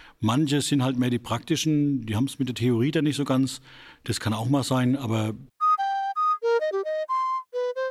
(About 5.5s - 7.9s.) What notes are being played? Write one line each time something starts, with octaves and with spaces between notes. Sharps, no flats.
D#6
G5
D#6
A#4
D#5
G4
D#5
C6
B4
C5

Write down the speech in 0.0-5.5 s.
Manche sind halt mehr die praktischen, die haben es mit der Theorie dann nicht so ganz. Das kann auch mal sein, aber